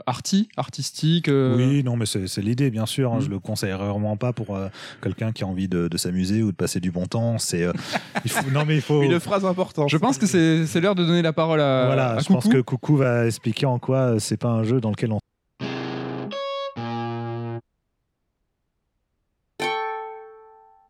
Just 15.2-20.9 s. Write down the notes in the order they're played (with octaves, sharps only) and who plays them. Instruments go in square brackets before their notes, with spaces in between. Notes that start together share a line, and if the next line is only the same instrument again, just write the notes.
[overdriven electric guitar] C3 G#3
C#5
A#2
[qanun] A4 G5 C#6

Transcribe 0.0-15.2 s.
arty, artistique euh, Oui, non, mais c'est l'idée, bien sûr. hein. Je le conseillerais vraiment pas pour euh, quelqu'un qui a envie de, de s'amuser ou de passer du bon temps. C'est, euh, non, mais il faut. Une phrase importante. Je pense que c'est c'est l'heure de donner la parole à, voilà, à je Coucou. pense que Coucou va expliquer en quoi euh, c'est pas un jeu dans lequel on